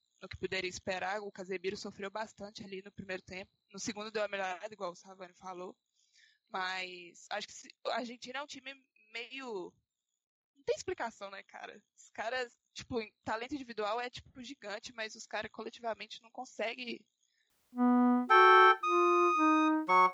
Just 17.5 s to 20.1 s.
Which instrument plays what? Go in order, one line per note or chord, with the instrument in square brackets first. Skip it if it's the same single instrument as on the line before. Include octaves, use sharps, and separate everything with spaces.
[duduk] B3
[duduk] F#4 [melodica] A4 G5
[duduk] F4 [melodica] D#6
[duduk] D#4
[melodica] F#3 C#6